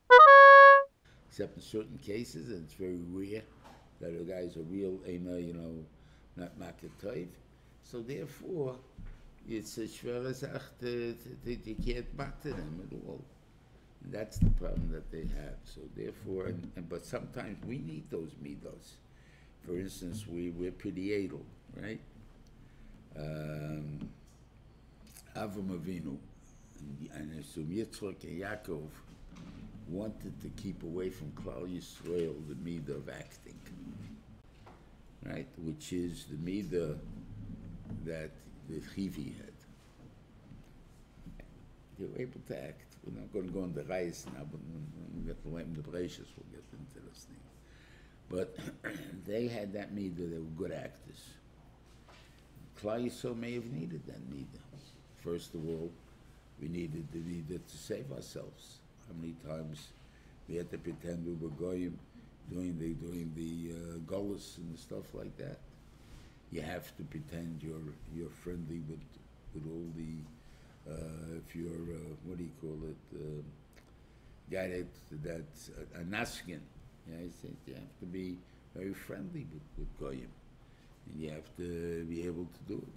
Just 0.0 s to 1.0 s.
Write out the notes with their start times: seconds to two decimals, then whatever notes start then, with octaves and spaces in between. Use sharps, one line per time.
0.11 B4
0.19 D#5
0.27 C#5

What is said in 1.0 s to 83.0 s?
except in certain cases, and it's very rare that a guy's a real ema, you know, not makatoiv. So therefore, it's a Sache, that you can't batter them at all. And that's the problem that they have. So therefore, and, and but sometimes we need those midos. For instance, we we're pretty right? Um, Avram Avinu and, Yitzchak and Yaakov wanted to keep away from Klal Yisrael the midah of acting, right? Which is the midah that the Chivi had. They were able to act. We're not going to go on the Reis now, but get to the Bracious, we'll get into this thing. But they had that midah, they were good actors. Klal may have needed that midah. First of all, we needed the midah to save ourselves. How many times we had to pretend we were goyim doing the doing the uh, gullus and stuff like that. You have to pretend you're you're friendly with with all the uh, if you're uh, what do you call it uh, guy that that's a, a naskin. Said you have to be very friendly with, with goyim, and you have to be able to do it.